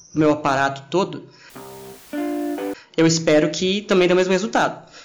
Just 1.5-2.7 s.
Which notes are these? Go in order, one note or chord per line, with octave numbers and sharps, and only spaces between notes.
C2
D4 F4
E2 D4 G4 B4 F#5